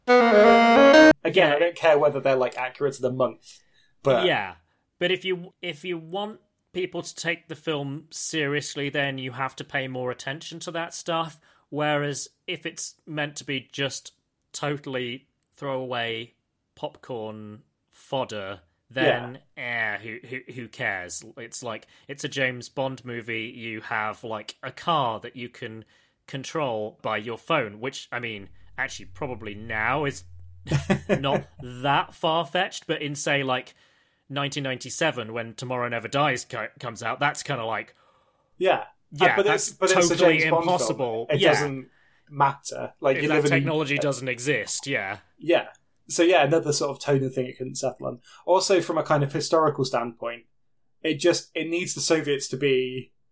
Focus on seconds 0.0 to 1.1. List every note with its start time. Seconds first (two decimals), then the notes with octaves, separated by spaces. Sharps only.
0.09 B3
0.21 A#3
0.32 G#3
0.44 A#3
0.76 C#4
0.93 D#4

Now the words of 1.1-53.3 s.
Again, Yeah. I don't care whether they're like accurate to the month, but yeah, but if you if you want people to take the film seriously, then you have to pay more attention to that stuff. Whereas if it's meant to be just totally throwaway popcorn fodder, then eh, who who who cares? It's like it's a James Bond movie. You have like a car that you can control by your phone, which I mean, actually, probably now is not that far fetched, but in say like 1997 when Tomorrow Never Dies co- comes out, that's kind of like yeah, Yeah, Uh, but that's it's but totally James Bond film. impossible. It Yeah. doesn't matter. Like if you live in technology doesn't exist. Yeah, Yeah. So yeah, another sort of tone and thing it couldn't settle on. Also, from a kind of historical standpoint, it just it needs the Soviets to be